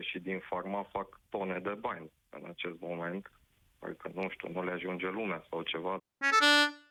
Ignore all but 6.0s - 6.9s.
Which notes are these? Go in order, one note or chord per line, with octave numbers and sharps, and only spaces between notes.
C#4
A4
D4